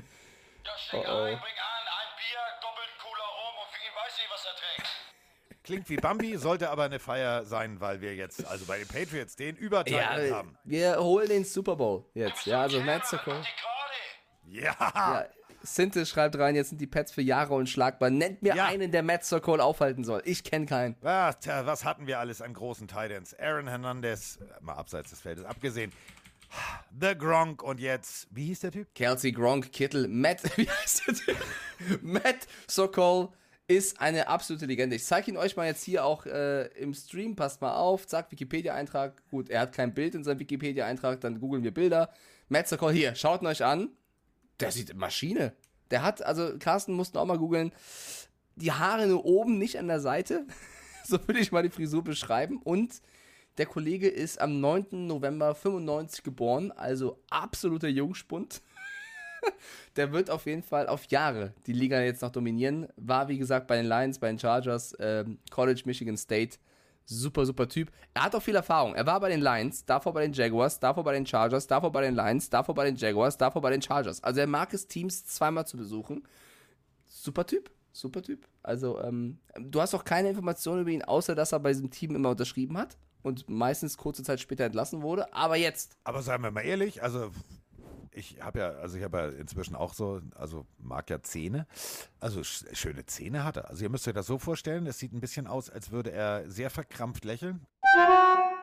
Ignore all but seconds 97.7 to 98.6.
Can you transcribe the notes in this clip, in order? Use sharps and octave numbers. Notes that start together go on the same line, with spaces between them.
G5
F4
F#4